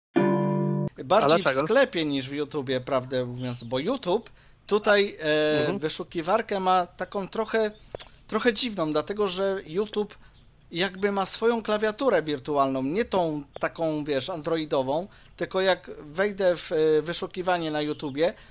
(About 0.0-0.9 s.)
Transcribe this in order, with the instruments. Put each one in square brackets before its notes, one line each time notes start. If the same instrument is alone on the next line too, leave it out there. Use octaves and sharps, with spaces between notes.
[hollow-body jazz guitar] D3 G3 D4 F4